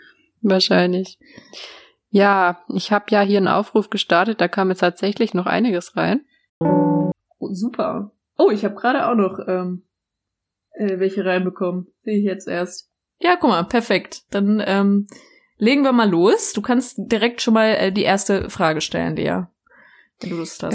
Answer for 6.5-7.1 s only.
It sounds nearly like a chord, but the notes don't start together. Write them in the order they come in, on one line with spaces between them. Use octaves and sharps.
E3 D4 F#3